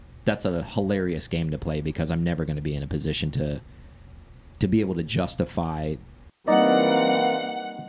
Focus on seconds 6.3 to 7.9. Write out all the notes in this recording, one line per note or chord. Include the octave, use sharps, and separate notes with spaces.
E3 G3 A#3 C4 D#4 D5 D#5 F#5